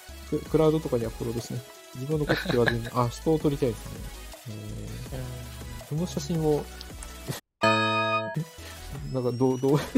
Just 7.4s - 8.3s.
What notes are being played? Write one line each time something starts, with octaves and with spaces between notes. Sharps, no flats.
A2 E5 A#5 D#6 G#6